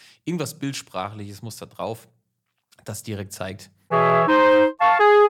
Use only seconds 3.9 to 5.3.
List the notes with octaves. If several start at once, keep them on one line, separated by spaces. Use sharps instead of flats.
B2 E3 G#4 C#5 E5
D#4 C5
F5 A5 C#6
G#4 G#5